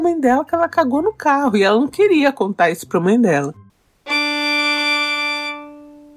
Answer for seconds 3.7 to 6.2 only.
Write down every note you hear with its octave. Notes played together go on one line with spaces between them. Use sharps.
D4 D6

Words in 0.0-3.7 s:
mãe dela que ela cagou no carro, e ela não queria contar isso para a mãe dela.